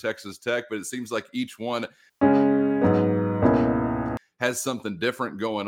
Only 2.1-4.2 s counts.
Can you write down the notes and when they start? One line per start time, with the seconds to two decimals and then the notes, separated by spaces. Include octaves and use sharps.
2.21 C#3 G#3 C#4
2.82 G#2 F#3 B3
3.42 C#2 B2 A#3 C#4 E4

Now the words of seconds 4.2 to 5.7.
has something different going